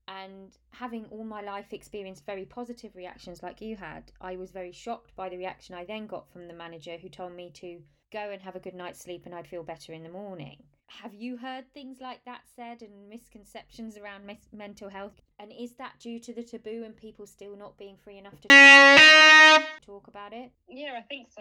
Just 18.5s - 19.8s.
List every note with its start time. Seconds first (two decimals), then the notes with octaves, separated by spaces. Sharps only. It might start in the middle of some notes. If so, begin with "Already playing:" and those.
Already playing: C#4
18.97 D#4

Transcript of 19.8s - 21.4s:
talk about it? Yeah, I think so.